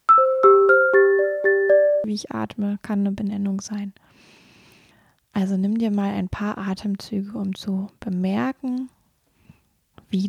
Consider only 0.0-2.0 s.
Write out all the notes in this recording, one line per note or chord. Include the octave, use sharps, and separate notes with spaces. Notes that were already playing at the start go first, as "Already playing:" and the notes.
E6
C5
G4 E6
C5 F6
G4 A6
D5
G4 A6
D5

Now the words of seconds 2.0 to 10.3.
wie ich atme, kann eine Benennung sein. Also nimm dir mal ein paar Atemzüge, um zu bemerken, wie